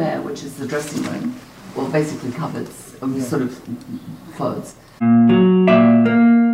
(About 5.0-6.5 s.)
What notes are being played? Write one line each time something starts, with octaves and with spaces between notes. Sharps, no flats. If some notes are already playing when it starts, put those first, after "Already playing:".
Already playing: A#2
F#3
A#2 D5 E5
A#3